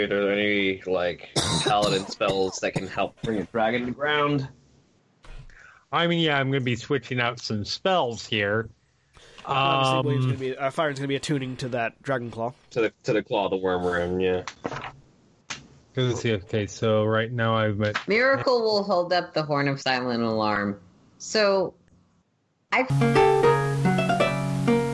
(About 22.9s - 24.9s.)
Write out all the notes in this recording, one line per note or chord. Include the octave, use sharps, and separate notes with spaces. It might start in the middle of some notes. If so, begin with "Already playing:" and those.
Already playing: C#3
A#3
G4 A4
C#3 G#4 A#4
F#3
E5
F5
D5 E5
C#3
A#3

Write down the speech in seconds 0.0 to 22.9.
if there's any, like, paladin spells that can help bring a dragon to ground. I mean, yeah, I'm going to be switching out some spells here. Obviously, William's Um, gonna be uh, Fire's going to be attuning to that dragon claw. To the to the claw of the worm rim, yeah. Cause let's see, okay, so right now I've at Miracle will hold up the horn of silent alarm. So, I've